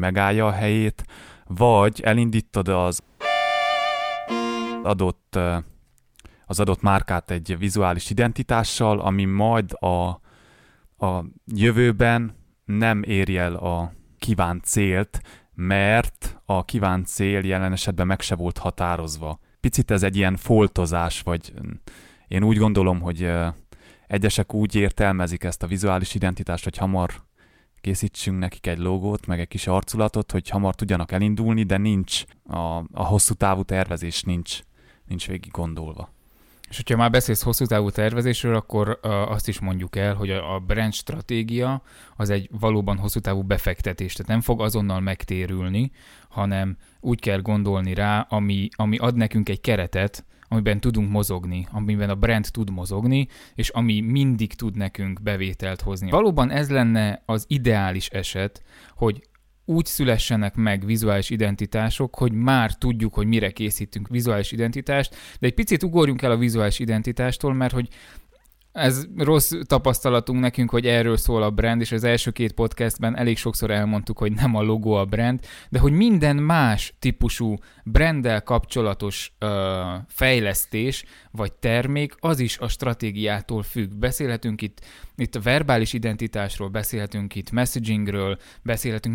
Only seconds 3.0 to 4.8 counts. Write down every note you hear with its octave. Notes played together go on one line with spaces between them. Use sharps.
D5 F5 F#5
A#3 F4